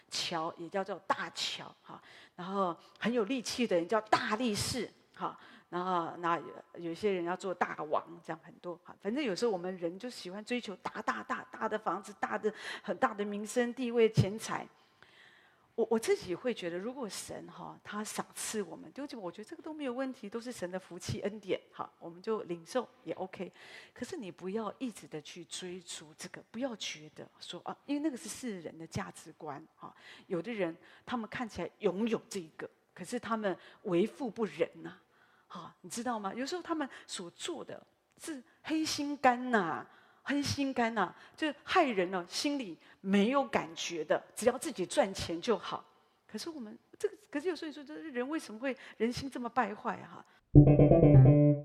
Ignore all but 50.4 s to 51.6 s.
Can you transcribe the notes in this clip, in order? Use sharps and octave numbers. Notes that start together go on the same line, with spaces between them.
D3
D3
D3
E3
D3
C3
D3